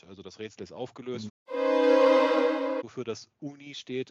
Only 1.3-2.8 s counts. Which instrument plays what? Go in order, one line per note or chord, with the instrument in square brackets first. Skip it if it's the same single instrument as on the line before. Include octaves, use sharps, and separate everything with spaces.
[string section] C#4 D#4 B4 C5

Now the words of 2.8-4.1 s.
wofür das Uni steht.